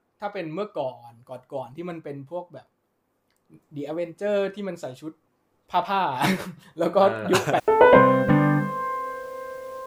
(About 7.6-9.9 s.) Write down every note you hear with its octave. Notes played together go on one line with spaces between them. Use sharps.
A4
B4
C3 G3 C4 C5
D3 G3 B3 D4